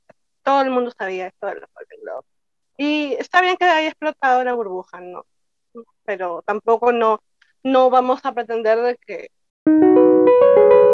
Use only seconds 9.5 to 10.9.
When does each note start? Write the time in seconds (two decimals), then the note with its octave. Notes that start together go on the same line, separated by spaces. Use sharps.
9.67 D#4
9.82 F#4
9.96 B4
10.27 B4
10.41 C#5
10.57 G#4
10.71 B4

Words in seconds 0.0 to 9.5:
todo el mundo sabía esto de los Golden Globes. Y está bien que haya explotado la burbuja, ¿no? Pero tampoco no, no vamos a pretender de que